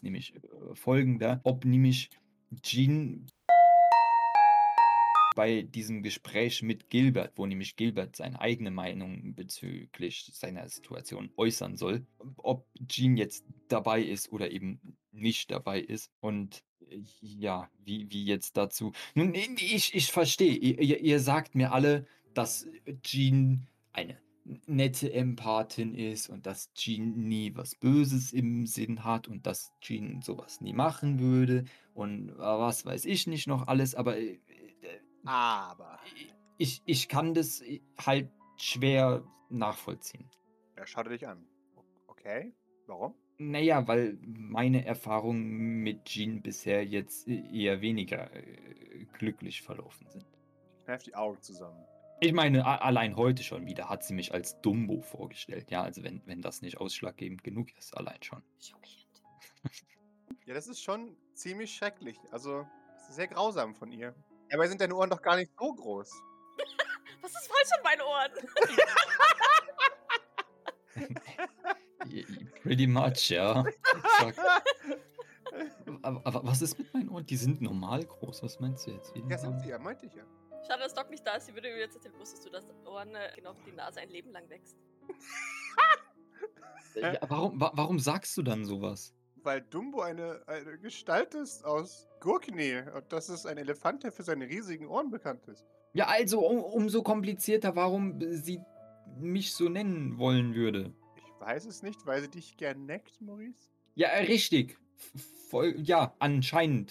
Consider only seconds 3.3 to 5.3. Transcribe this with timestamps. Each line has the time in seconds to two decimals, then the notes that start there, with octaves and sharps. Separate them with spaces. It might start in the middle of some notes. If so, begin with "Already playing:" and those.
3.49 F5
3.92 A#5
4.35 G#5
4.78 A#5
5.15 D#6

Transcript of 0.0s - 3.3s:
nämlich äh, folgender, ob nämlich Jean